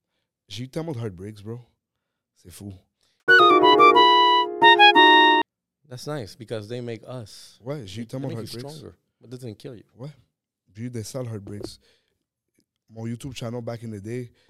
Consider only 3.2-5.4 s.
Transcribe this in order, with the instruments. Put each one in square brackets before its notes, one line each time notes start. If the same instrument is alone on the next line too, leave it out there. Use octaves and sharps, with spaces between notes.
[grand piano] F#4 A#4 [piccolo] F#6
[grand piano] F4 G#4 [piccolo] D#6
[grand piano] D#4 F#4 [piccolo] D6
[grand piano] F4 G#4 [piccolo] B5
[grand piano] G#4
[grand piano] F#4 A#4 [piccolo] D6
[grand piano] A#4
[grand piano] F4 G#4 [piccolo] B5
[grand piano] F4 G#4 [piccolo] A#5
[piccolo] G#5
[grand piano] D#4 F#4 [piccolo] A#5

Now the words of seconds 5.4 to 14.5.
That's nice because they make us. Ouais, j'ai eu tellement de heartbreaks. stronger. But it doesn't kill you. J'ai eu des sales heartbreaks. Mon YouTube channel back in the day,